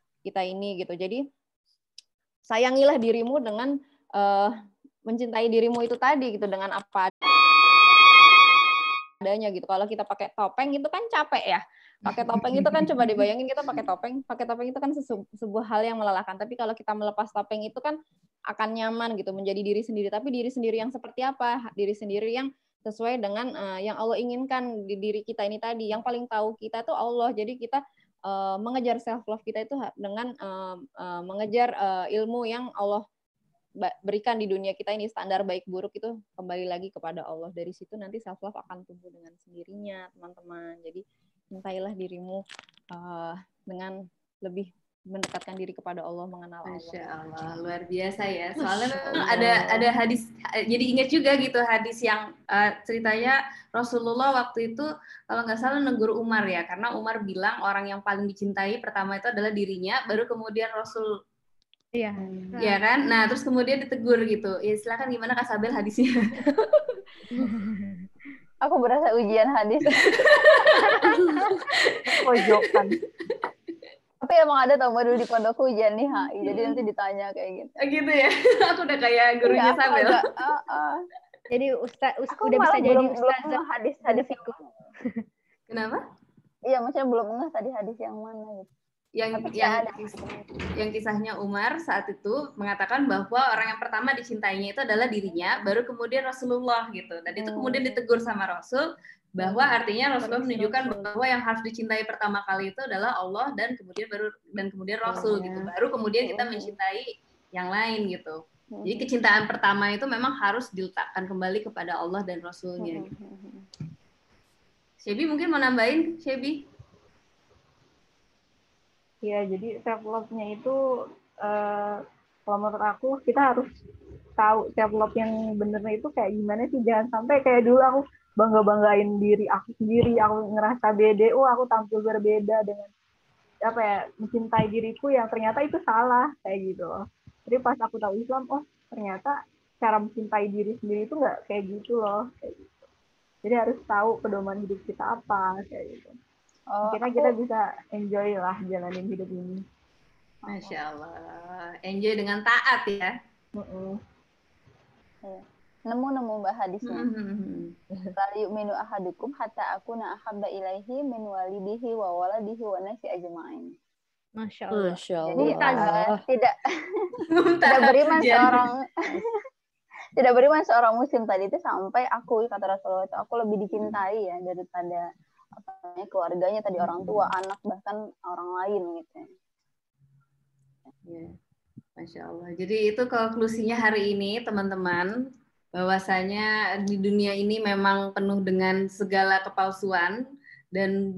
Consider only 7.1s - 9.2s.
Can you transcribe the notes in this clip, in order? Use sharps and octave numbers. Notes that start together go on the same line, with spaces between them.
C#6 D#6